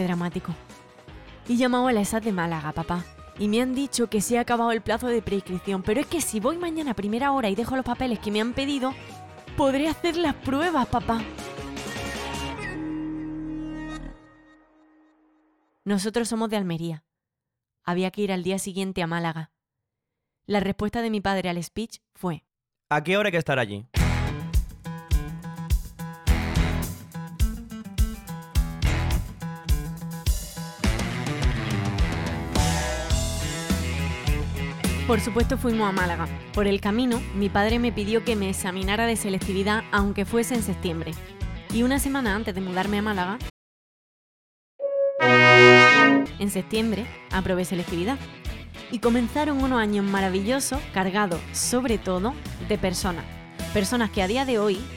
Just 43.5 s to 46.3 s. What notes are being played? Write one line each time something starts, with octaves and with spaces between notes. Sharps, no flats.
C#5
B2 B3 D#4
A1 C#3